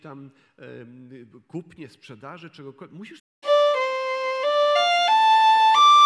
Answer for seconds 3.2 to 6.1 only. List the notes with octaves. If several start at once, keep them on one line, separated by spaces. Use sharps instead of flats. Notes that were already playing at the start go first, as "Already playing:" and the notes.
D5
C5
D5
F5
A5
D6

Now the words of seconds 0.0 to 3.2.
tam kupnie, sprzedaży, czegokolwiek. Musisz